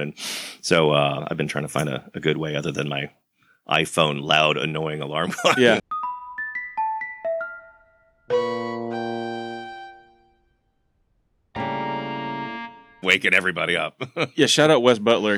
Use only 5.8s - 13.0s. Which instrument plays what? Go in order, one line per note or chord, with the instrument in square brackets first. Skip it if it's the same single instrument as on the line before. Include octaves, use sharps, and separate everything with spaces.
[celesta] D#6
B5
A6
B6
A5
B6
E5
F6
[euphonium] A#2 [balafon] B4 [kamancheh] B5 C#6
[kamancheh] G5
[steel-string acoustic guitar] A2 D4 [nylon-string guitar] C#3 G3 [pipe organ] A#3 [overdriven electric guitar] A#5